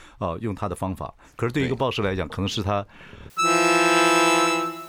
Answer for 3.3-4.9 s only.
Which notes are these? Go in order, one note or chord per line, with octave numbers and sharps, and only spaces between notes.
E3 F3 E6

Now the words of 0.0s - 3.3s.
啊，用他的方法。可是对一个报社来讲，可能是他